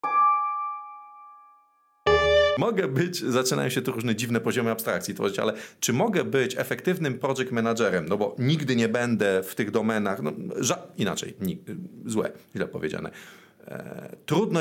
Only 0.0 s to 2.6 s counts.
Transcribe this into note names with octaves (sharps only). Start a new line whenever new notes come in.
G#5 D6
D#2 G#4 D5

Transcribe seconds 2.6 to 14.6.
mogę być, zaczynają się tu różne dziwne poziomy abstrakcji tworzyć, ale czy mogę być efektywnym project managerem, no bo nigdy nie będę w tych domenach, no, inaczej, nie, złe, źle powiedziane trudno